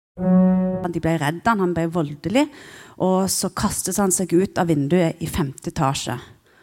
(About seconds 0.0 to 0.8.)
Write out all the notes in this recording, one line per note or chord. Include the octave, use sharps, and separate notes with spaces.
F#3